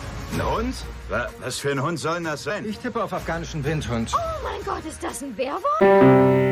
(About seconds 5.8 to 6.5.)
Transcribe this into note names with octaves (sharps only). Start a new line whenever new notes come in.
G3
C3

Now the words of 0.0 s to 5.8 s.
Ein Hund? Was für ein Hund soll das sein? Ich tippe auf afghanischen Windhund. Oh mein Gott, ist das ein Werwolf?